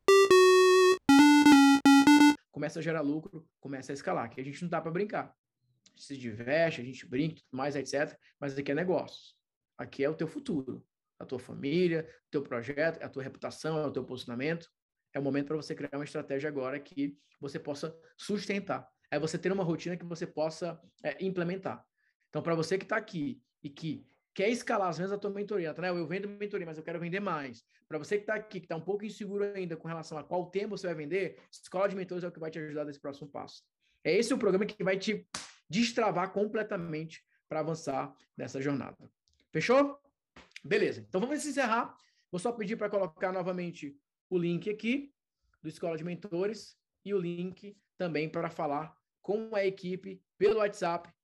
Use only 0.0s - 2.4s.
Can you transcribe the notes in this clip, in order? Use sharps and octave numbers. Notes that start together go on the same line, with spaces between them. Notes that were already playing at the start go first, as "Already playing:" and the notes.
G4
F#4
C#4
D4
D4
C#4
C#4
D4
D4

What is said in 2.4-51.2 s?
começa a gerar lucro, começa a escalar. Que a gente não dá para brincar. A gente se diverte, a gente brinca, tudo mais, etc. Mas aqui é negócio. Aqui é o teu futuro a tua família, o teu projeto, a tua reputação, o teu posicionamento. É o momento para você criar uma estratégia agora que você possa sustentar. É você ter uma rotina que você possa é, implementar. Então, para você que está aqui e que quer escalar as vendas da tua mentoria, tá, né? eu vendo mentoria, mas eu quero vender mais. Para você que está aqui, que está um pouco inseguro ainda com relação a qual tempo você vai vender, Escola de Mentores é o que vai te ajudar nesse próximo passo. É esse o programa que vai te destravar completamente para avançar nessa jornada. Fechou? Beleza, então vamos encerrar. Vou só pedir para colocar novamente o link aqui do Escola de Mentores e o link também para falar com a equipe pelo WhatsApp.